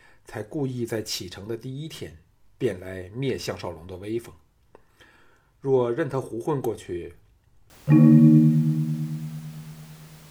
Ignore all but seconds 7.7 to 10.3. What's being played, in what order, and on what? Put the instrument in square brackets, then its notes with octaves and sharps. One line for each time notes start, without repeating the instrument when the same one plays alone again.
[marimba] D3 D#3 A#3 D#4